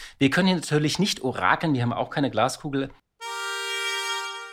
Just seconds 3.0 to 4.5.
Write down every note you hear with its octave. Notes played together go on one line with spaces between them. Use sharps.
G4 A#4